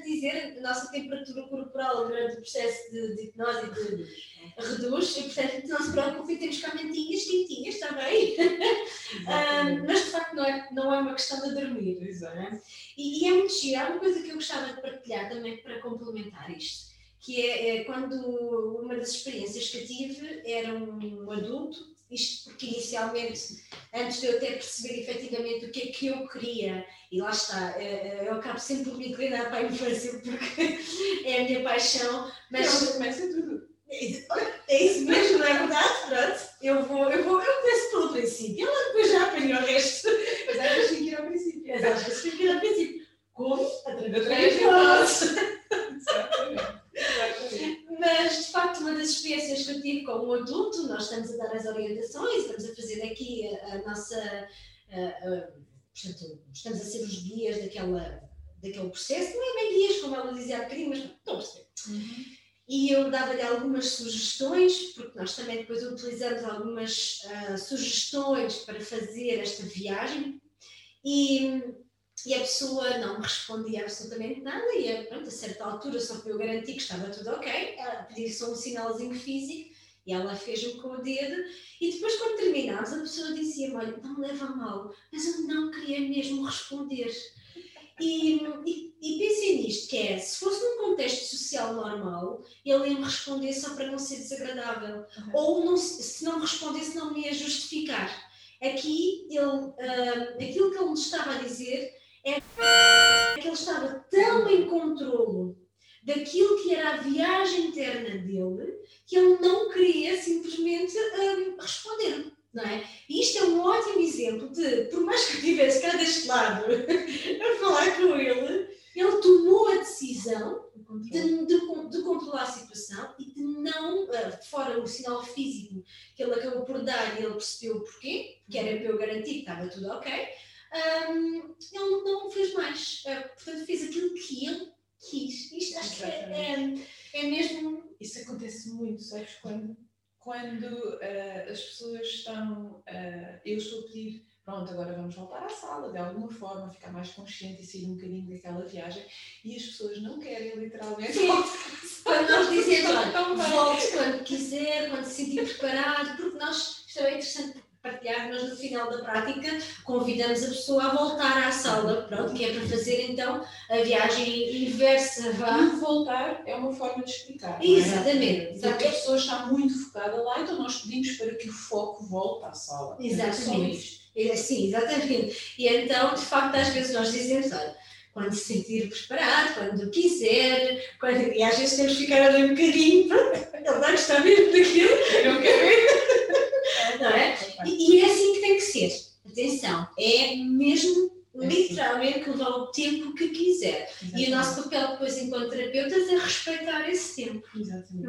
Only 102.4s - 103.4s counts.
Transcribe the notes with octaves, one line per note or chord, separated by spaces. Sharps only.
A#4 F5 F#6 G6